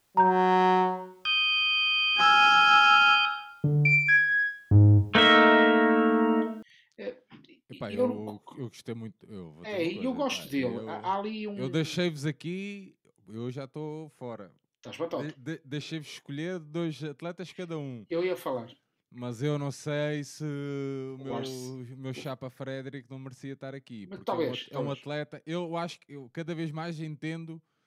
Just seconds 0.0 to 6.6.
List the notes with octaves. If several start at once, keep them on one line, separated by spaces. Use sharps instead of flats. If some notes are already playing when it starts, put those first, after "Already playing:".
F#3 A#5 G6
D#6 G6
G#5 E6 F6
D3
D7
G#6
G#2
A3 A#3 D#4 E5